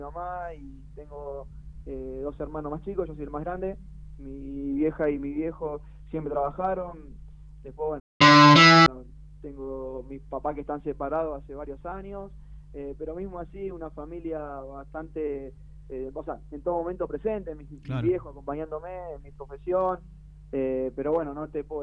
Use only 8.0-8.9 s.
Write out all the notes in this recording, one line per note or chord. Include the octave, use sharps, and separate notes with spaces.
D3
E3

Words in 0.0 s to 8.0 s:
mamá y tengo eh, dos hermanos más chicos, yo soy el más grande. Mi vieja y mi viejo siempre trabajaron. Después,